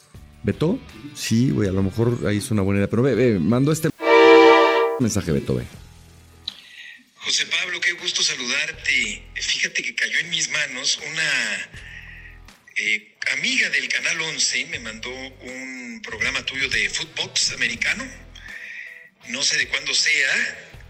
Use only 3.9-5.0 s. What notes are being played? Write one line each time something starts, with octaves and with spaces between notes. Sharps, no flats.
E4 G4 A#4 D5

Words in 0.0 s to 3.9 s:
¿Beto? Sí, güey, a lo mejor ahí es una buena idea, pero ve, ve, mandó este